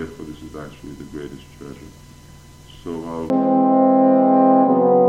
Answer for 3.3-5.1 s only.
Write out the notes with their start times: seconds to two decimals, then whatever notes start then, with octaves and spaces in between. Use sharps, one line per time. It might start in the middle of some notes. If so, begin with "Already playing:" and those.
Already playing: E3 G#3 C4
4.66 C#3 F#3 B3